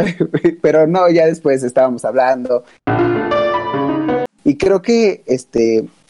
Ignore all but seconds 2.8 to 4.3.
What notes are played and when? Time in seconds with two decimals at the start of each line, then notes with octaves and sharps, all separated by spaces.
2.87 A#1
2.99 F4
3.16 A3
3.31 D5
3.54 B5
3.74 C#3
3.89 D#4
4.08 B3